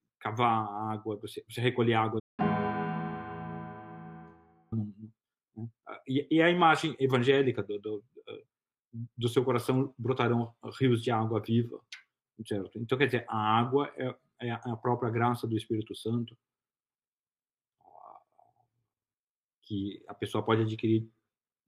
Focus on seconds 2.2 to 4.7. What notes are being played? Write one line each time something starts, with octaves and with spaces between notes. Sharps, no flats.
E2 A2 G#3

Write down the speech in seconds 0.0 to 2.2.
cavar a água, você, você recolher água.